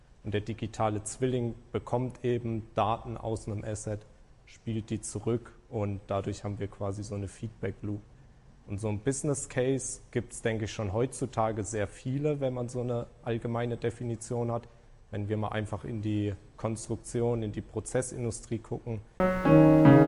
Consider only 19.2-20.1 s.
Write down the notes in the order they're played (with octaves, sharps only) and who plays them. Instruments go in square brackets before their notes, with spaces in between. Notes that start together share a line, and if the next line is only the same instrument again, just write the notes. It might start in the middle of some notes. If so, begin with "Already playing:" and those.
Already playing: [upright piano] F#3
[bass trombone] D#3 [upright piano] C#4
[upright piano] C#3